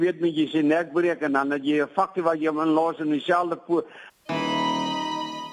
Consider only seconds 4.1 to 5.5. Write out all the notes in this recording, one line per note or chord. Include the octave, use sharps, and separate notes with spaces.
D#1 E3 D#4 D#5 B5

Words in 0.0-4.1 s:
weet met jy sy nek breek en dan dat jy 'n fakkie wat jy hom inlos in dieselfde